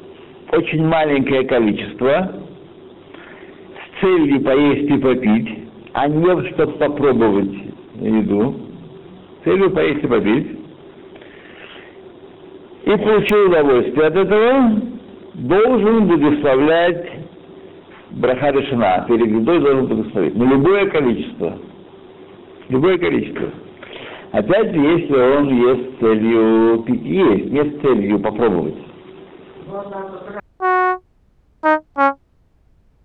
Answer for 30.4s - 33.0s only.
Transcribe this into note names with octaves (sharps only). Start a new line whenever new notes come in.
F#4
D#4
C#4